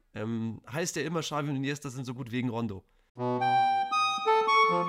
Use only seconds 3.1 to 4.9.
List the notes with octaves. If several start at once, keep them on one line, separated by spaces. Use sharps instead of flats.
B2
G5
D#6
A4
C#6
F3